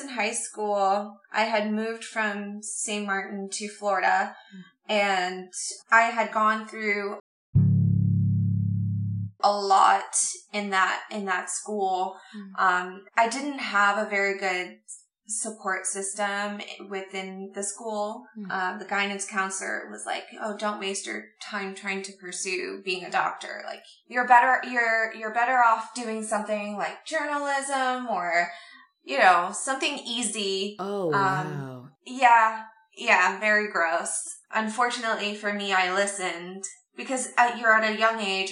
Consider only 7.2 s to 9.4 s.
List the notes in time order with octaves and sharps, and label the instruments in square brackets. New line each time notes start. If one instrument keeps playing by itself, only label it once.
[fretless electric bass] G#2 C#3 F3 G#3